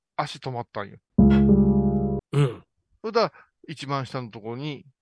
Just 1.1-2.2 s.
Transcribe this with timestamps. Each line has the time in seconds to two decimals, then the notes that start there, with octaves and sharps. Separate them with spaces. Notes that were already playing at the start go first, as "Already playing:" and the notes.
1.18 C#2
1.49 G3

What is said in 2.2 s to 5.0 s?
うん。それだ、一番下のところに、